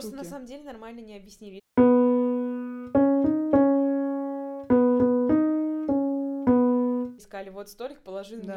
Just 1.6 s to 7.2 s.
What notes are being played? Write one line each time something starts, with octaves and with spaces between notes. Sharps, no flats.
B3
C#4
D#4
C#4
B3
B3
D#4
C#4
B3